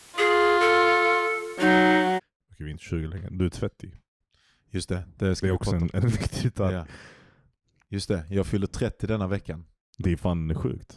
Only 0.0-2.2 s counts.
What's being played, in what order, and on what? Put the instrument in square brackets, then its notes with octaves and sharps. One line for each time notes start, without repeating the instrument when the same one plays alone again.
[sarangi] F4 [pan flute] G#4
[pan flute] A4
[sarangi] F#3 [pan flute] D#4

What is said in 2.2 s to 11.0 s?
vi är inte 20 längre. Du är 30. Just det, det ska Det är också en, en viktig detalj. Ja. Just det, jag fyller 30 denna veckan. Det är fan sjukt.